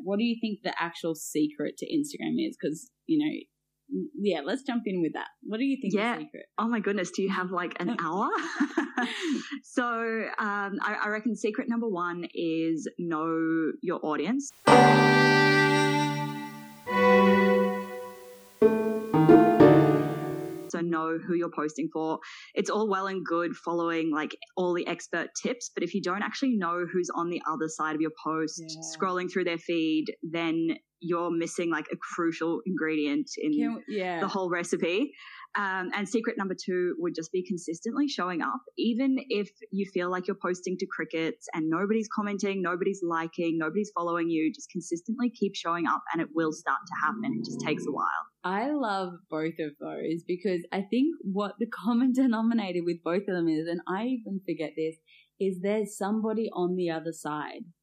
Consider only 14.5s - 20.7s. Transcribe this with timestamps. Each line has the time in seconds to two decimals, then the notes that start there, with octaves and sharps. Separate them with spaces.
14.68 D3 A3 B3 C#4 D4 G4 D5
16.88 G3 F#4 B4
18.62 A3
19.14 D#3
19.29 A3 F4
19.60 D3 E3 D4 D#4 F#4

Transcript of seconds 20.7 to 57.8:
So know who you're posting for. It's all well and good following like all the expert tips, but if you don't actually know who's on the other side of your post, yeah. scrolling through their feed, then you're missing like a crucial ingredient in Can, yeah. the whole recipe. Um, and secret number two would just be consistently showing up, even if you feel like you're posting to crickets and nobody's commenting, nobody's liking, nobody's following you. Just consistently keep showing up, and it will start to happen. It just takes a while. I love both of those because I think what the common denominator with both of them is, and I even forget this, is there's somebody on the other side.